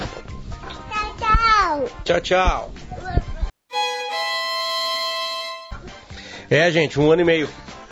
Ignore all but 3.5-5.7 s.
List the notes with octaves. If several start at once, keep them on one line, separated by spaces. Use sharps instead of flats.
B4 G#5
E5 C6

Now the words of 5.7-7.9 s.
É, gente, um ano e meio.